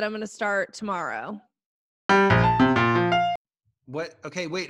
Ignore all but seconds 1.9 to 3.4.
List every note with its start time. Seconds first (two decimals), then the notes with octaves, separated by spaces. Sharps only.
2.09 G3
2.30 A#1
2.43 A5
2.60 C3
2.76 A#2
2.95 F3
3.12 F5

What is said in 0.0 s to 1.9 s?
I'm gonna start tomorrow.